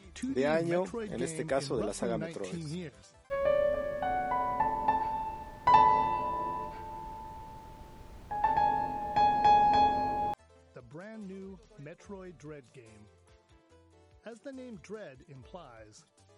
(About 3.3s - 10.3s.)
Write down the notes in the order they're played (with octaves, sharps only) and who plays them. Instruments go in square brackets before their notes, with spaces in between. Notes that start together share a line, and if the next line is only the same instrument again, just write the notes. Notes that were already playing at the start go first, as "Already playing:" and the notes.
Already playing: [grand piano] C#5
D5
D5
F#5
B5
A5
A5
B5
A5
G#5
A5
G#5
G#5
G#5
G#5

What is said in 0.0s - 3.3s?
de año, en este caso de la saga Metroid.